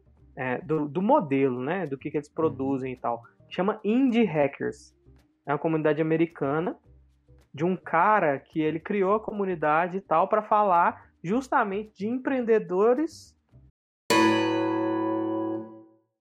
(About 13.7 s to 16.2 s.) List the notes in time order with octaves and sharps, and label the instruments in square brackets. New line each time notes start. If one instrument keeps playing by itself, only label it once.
[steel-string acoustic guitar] A2 F#3 B4